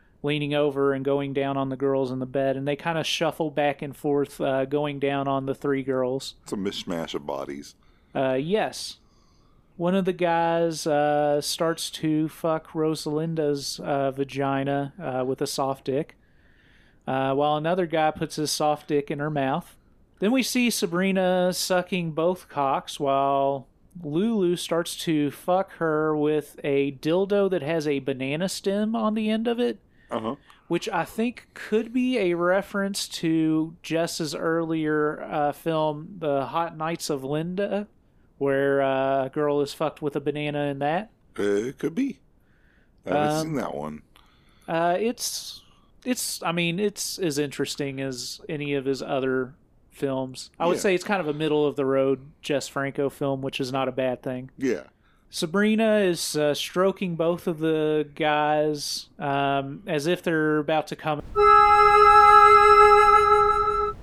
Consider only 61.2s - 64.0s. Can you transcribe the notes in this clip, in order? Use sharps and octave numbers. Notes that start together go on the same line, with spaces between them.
G#4 E6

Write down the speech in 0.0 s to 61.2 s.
leaning over and going down on the girls in the bed. And they kind of shuffle back and forth, uh, going down on the three girls. It's a mishmash of bodies. Uh, yes. One of the guys uh, starts to fuck Rosalinda's uh, vagina uh, with a soft dick, uh, while another guy puts his soft dick in her mouth. Then we see Sabrina sucking both cocks while Lulu starts to fuck her with a dildo that has a banana stem on the end of it Uh huh. which I think could be a reference to Jess's earlier uh, film, The Hot Nights of Linda, where uh, a girl is fucked with a banana in that. It could be. I haven't Um, seen that one. Uh, it's, it's, I mean, it's as interesting as any of his other films. I would Yeah. say it's kind of a middle of the road Jess Franco film, which is not a bad thing. Yeah. Sabrina is uh, stroking both of the guys um, as if they're about to come